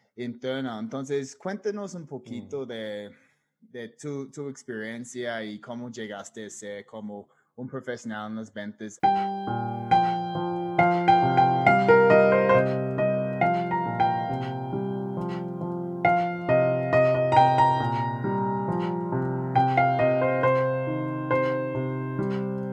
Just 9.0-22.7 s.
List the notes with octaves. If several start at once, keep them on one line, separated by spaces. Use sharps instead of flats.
G3 G5
A#2
F3 G5
F3
F3 F5
G5
C3
G5
G3 F5
A#4
G3 D#5
C5
C5
C3 D#5
G3 D#5
F3 F5
A#5
A#2
G5
C3
G3
F3
F3
F3 F5
C3 D#5
C3 D#5
D#5
A#5
C3 G5
A#5
A#2
G3
F3
C3
C3 G5
F5
C3 D#5
C5
C3 C5
D#3
C3 C5
C3
G3